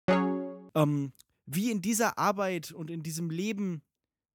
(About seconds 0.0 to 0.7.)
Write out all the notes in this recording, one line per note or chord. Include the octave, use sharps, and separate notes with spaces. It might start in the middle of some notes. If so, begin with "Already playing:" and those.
F#3 C#4 G#4 C#5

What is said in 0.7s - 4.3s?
ähm, wie in dieser Arbeit und in diesem Leben